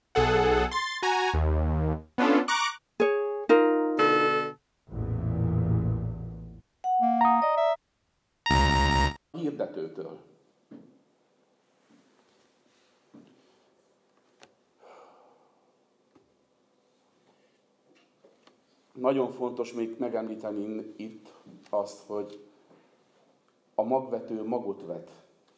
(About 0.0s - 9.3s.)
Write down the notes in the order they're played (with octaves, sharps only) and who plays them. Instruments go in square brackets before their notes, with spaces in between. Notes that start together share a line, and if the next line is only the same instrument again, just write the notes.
[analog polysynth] B1 G#4 A4 F#5
C6 A6
F#4 G#5 A#5
D#2
B3 C#4 D4 F4 A4
A#5 C#6 D6 F#6
[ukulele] G#4 C#5
D#4 F4 A#4
[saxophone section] B2 D3 A4
[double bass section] A1 E2 A#2
[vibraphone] F#5
[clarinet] A#3
[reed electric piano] A#5 D#6
[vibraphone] D5 [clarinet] D#5
[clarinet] E5
[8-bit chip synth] C#2 A#5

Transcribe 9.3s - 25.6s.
hirdetőtől. Nagyon fontos még megemlíteni itt azt, hogy a magvető magot vet,